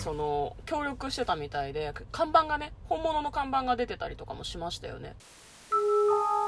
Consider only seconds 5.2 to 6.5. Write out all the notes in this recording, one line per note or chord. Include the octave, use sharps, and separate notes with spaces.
G#4 E6
G#5 A5 D#6